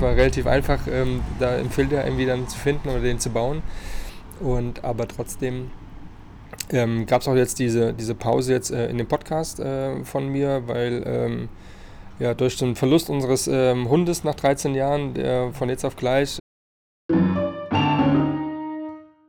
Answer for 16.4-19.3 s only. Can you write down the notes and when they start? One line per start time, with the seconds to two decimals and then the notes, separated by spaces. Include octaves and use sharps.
17.09 F#2 E3
17.36 D5
17.71 G#1 D3 G5 A5 F7
17.98 D2 D3 C#4 G5
18.14 D#4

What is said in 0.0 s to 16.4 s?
war relativ einfach, ähm, da einen Filter irgendwie dann zu finden oder den zu bauen. Und aber trotzdem ähm, gab es auch jetzt diese, diese Pause jetzt äh, in dem Podcast äh, von mir, weil ähm, ja, durch den Verlust unseres ähm, Hundes nach 13 Jahren, der von jetzt auf gleich